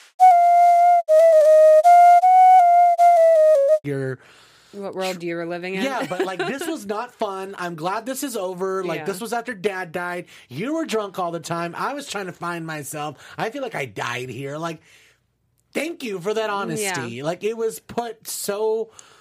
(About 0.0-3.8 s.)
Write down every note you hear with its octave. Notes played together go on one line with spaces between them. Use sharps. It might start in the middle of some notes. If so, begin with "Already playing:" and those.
F#5
F5
D#5
E5
D#5
D5
D#5
F5
F#5
F5
F5
E5
D#5
C#5
D#5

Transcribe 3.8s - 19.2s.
you're." What world you were living in? Yeah, but like this was not fun. I'm glad this is over. Like Yeah. this was after dad died. You were drunk all the time. I was trying to find myself. I feel like I died here. Like thank you for that honesty. Yeah. Like it was put so